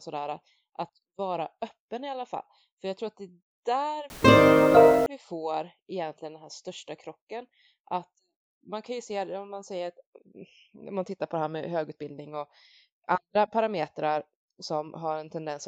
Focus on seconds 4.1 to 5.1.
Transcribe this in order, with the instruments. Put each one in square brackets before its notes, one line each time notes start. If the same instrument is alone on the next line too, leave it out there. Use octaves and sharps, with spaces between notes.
[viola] D#3 [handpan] C4 [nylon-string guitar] C5 D5
[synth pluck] A#4 F5 [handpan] E5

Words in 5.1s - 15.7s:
vi får egentligen den här största krocken. Att man kan ju se, om man säger att, om man tittar på det här med högutbildning och andra parametrar som har en tendens